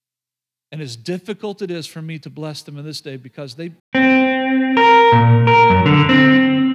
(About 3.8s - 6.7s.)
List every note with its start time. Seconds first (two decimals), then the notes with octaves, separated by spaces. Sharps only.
3.95 C4
4.77 A#4
5.12 A#2
5.47 A#4
5.70 F#2
5.86 D3
6.09 C4